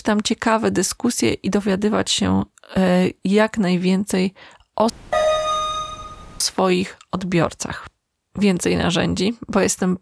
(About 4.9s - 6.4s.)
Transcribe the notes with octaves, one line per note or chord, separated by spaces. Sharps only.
D#5 F5 D#6